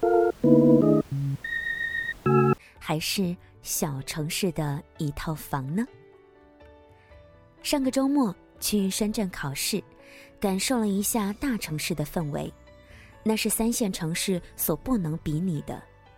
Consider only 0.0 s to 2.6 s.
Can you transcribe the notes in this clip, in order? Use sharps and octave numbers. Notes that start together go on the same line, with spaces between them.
F4 A4 A#4 F5
D3 A#3 B3 D#4 E4 B4
D#3 A3 D4 E4 G#4 D#5
C#3
A#6
C#3 A3 F#4 G#5 E6